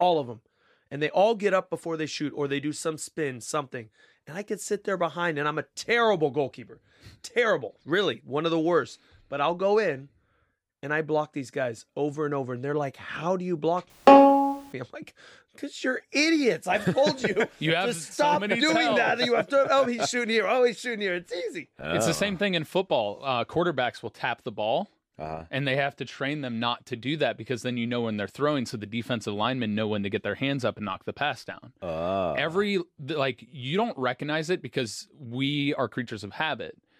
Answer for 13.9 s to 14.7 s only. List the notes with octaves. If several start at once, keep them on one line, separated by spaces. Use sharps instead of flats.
C#4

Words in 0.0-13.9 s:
All of them. And they all get up before they shoot or they do some spin, something. And I could sit there behind and I'm a terrible goalkeeper. Terrible. Really, one of the worst. But I'll go in and I block these guys over and over, and they're like, "How do you block